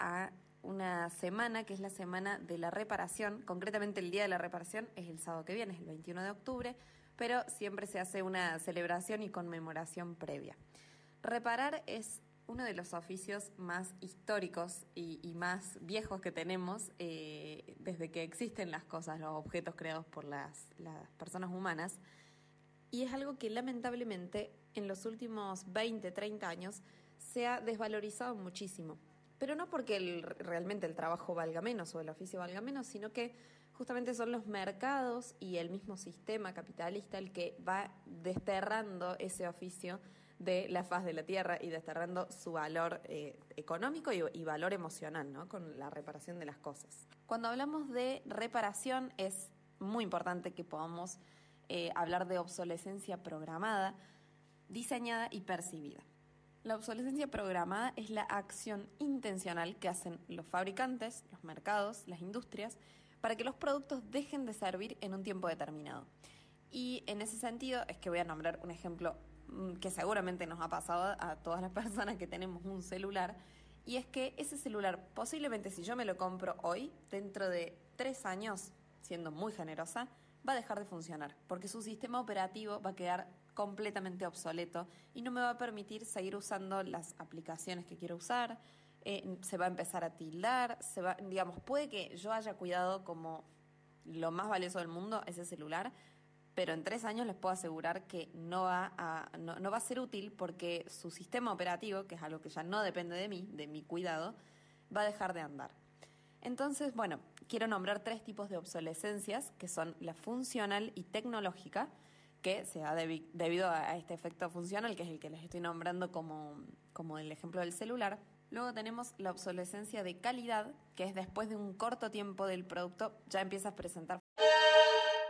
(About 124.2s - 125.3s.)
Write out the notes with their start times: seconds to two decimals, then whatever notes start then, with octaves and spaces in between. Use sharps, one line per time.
124.40 A4 D#5 A#5 G6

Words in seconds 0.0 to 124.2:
a una semana que es la semana de la reparación. Concretamente el día de la reparación es el sábado que viene, es el 21 de octubre, pero siempre se hace una celebración y conmemoración previa. Reparar es uno de los oficios más históricos y, más viejos que tenemos eh, desde que existen las cosas, los objetos creados por las, las personas humanas. Y es algo que lamentablemente en los últimos 20, 30 años se ha desvalorizado muchísimo. Pero no porque realmente el trabajo valga menos o el oficio valga menos, sino que justamente son los mercados y el mismo sistema capitalista el que va desterrando ese oficio de la faz de la tierra y desterrando su valor eh, económico y, valor emocional, ¿no? Con la reparación de las cosas. Cuando hablamos de reparación es muy importante que podamos eh, hablar de obsolescencia programada, diseñada y percibida. La obsolescencia programada es la acción intencional que hacen los fabricantes, los mercados, las industrias, para que los productos dejen de servir en un tiempo determinado. Y en ese sentido es que voy a nombrar un ejemplo Mm, que seguramente nos ha pasado a todas las personas que tenemos un celular, y es que ese celular, posiblemente si yo me lo compro hoy, dentro de tres años, siendo muy generosa, va a dejar de funcionar, porque su sistema operativo va a quedar completamente obsoleto y no me va a permitir seguir usando las aplicaciones que quiero usar, eh, se va a empezar a tildar, se va, digamos, puede que yo haya cuidado como lo más valioso del mundo ese celular, pero en tres años les puedo asegurar que no va, a, no, va a ser útil porque su sistema operativo, que es algo que ya no depende de mí, de mi cuidado, va a dejar de andar. Entonces, bueno, quiero nombrar tres tipos de obsolescencias, que son la funcional y tecnológica, que se ha debido a este efecto funcional, que es el que les estoy nombrando como, como el ejemplo del celular. Luego tenemos la obsolescencia de calidad, que es después de un corto tiempo del producto ya empieza a presentar